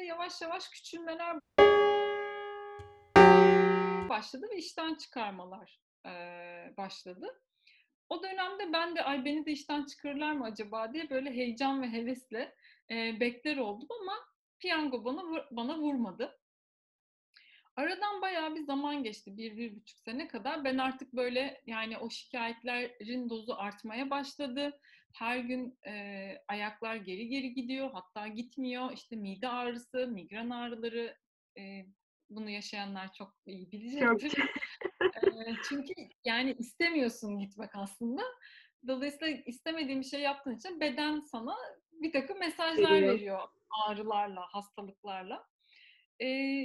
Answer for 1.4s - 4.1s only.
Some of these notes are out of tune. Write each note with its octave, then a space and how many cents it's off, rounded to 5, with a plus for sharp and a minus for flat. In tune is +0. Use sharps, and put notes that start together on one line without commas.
G#4 -25 C#5 +40
F#3 -20 G4 +10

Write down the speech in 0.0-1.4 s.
yavaş yavaş küçülmeler